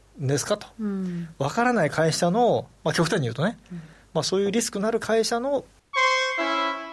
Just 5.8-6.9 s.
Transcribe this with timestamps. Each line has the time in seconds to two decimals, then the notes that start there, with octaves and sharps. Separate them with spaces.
5.95 C5 C6 C#6
6.38 C#4 E4